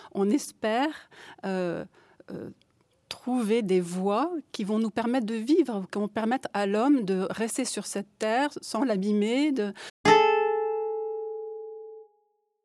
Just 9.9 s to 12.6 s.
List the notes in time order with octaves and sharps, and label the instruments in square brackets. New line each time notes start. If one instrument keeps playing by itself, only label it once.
[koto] G#4 A4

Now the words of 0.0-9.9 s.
on espère euh, trouver des voies qui vont nous permettre de vivre, qui vont permettre à l'homme de rester sur cette terre sans l'abîmer, de,